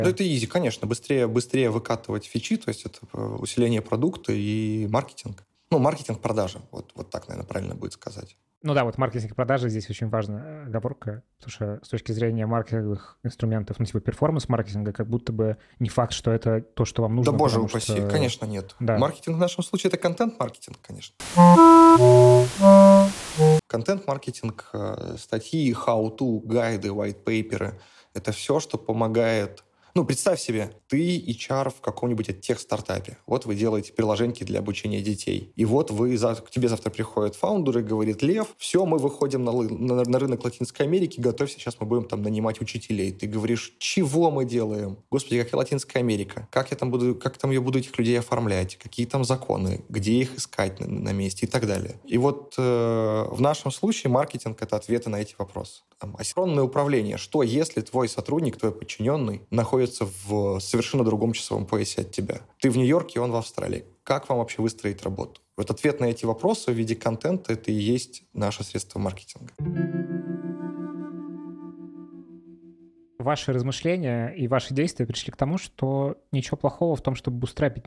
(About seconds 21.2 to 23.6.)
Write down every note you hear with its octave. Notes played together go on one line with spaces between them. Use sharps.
F3
E4
B2
G3
D#3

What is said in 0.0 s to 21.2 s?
Ну, это изи, конечно. Быстрее, быстрее выкатывать фичи, то есть это э, усиление продукта и маркетинг. Ну, маркетинг продажи, вот, вот так, наверное, правильно будет сказать. Ну да, вот маркетинг и продажи здесь очень важная оговорка, потому что с точки зрения маркетинговых инструментов, ну типа перформанс-маркетинга, как будто бы не факт, что это то, что вам нужно. Да боже упаси, что... конечно нет. Да. Маркетинг в нашем случае это контент-маркетинг, конечно.